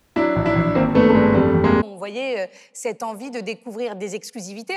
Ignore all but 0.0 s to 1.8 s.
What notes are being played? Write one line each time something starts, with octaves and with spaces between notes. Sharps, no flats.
F#3 D4 E4
A#1
D4 E4
A#1
G#1 A#3 C4
G2 A3 B3
A3
G2 G#3
F2 G3 A3
F2
G#3 A#3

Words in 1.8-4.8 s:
On voyait cette envie de découvrir des exclusivités.